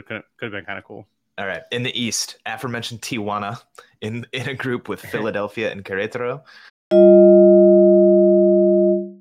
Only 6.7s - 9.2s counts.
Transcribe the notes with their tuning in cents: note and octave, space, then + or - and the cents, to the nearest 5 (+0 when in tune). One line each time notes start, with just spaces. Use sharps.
G3 +0 F4 +0 D#5 +0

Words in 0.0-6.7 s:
It could, could have been kind of cool. All right. In the East, aforementioned Tijuana in in a group with Philadelphia and Querétaro.